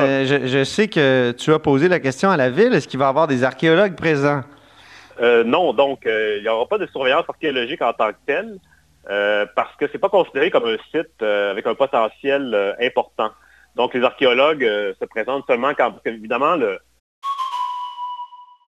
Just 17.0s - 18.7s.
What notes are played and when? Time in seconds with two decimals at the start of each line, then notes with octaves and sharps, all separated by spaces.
17.23 C#6
17.38 C6
17.51 B5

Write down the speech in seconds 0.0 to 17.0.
euh, je, je sais que tu as posé la question à la ville. Est-ce qu'il va y avoir des archéologues présents? Euh, non, donc, euh, il n'y aura pas de surveillance archéologique en tant que telle, euh, parce que c'est pas considéré comme un site euh, avec un potentiel euh, important. Donc, les archéologues euh, se présentent seulement quand, parce qu'évidemment, le,